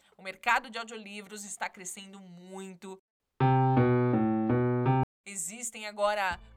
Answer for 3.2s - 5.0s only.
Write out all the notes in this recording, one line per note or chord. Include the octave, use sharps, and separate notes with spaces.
C3
B2
A2
B2
C3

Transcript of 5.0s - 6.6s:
Existem agora